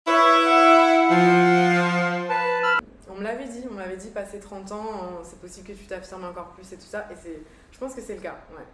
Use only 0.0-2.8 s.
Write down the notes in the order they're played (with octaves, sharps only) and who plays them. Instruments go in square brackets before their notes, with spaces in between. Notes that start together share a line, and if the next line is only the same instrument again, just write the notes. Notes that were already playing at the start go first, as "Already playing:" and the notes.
[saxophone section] E4 [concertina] B4 C#5 C#6
[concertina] F#5
[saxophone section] F3
[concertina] B4 A5
B5 E6 F6